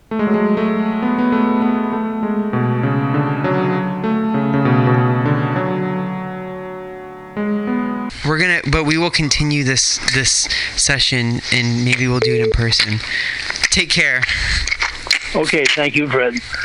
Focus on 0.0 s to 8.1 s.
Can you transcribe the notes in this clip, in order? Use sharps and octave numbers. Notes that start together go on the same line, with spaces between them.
A3
G#3
F#3
G#3
A3
B3
B3
A3
B3
A3
G#3
B2
C#3
D3
F#3
A3
C#3
C#3
B2
B2
C#3
D3
F#3
G#3
B3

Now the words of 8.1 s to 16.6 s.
we're gonna, but we will continue this this session and maybe we'll do it in person. Take care. Okay, thank you, Fred.